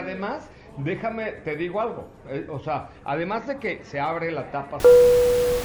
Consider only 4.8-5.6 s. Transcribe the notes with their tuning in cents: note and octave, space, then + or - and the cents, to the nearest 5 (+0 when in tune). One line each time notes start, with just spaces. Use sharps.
B4 -15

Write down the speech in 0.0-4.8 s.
además, déjame, te digo algo, eh, o sea, además de que se abre la tapa,